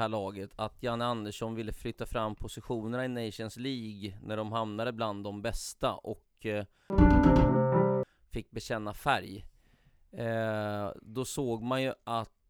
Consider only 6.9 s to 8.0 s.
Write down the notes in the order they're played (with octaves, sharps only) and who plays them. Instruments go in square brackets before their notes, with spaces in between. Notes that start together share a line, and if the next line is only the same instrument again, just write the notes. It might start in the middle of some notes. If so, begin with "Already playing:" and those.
Already playing: [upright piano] G3
[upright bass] F#3 [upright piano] D4
[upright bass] B3
[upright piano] C3 [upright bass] C4
[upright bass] A3
[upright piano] C3
G3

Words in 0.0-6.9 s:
här laget att Janne Andersson ville flytta fram positionerna i Nations League när de hamnade bland de bästa och eh,